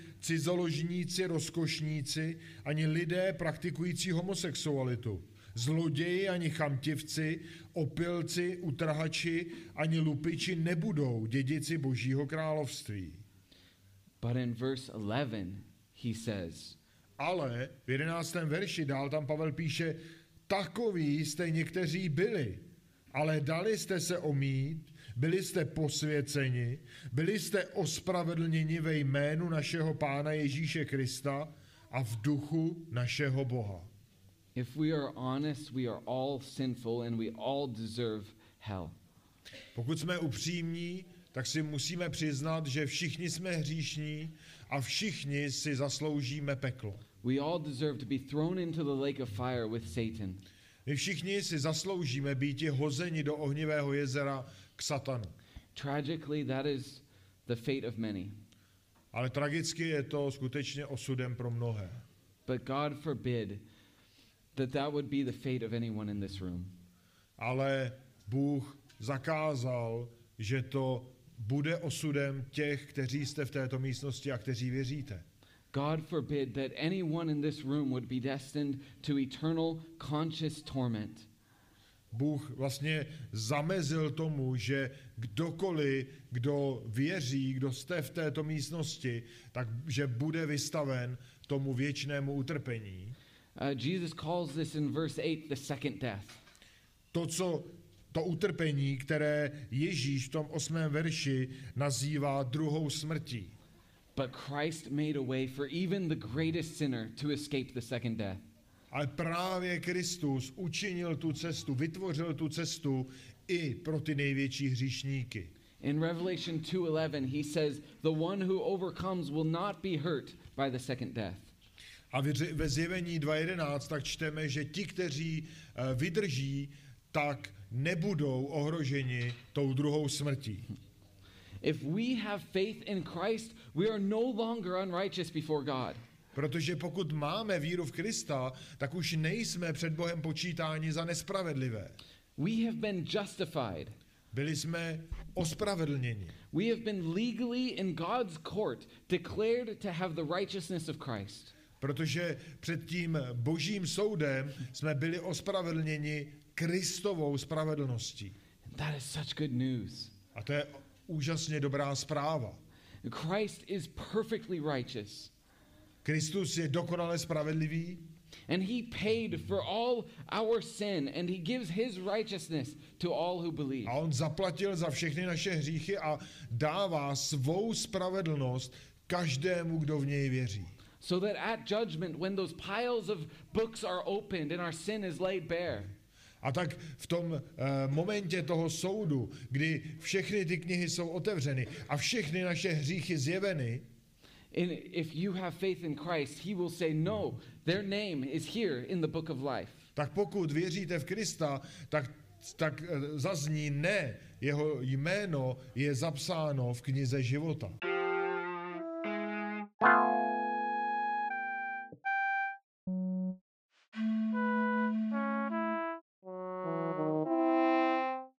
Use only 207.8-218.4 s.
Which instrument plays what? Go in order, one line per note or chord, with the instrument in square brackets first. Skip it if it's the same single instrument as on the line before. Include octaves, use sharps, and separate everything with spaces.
[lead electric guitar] F3 [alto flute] G4
[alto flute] E4
[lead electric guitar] G#3
[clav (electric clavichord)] A3 B3 F4 [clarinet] G#5
[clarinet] G5
G5
[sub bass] F#3
[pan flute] A3
[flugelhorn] B4
C#4
E4
[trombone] F#3
[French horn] E3
D#3
[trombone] C4 [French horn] E4